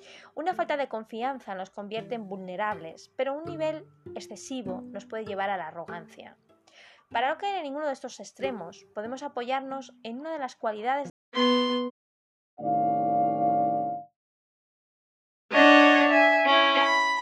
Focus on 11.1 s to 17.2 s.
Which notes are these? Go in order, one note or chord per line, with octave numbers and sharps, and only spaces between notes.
B3 C6
C2 A2 D#3 C#4 D5 F5
D4 C#5 D#5 F#5
E5 G#5
C#4 E4
B5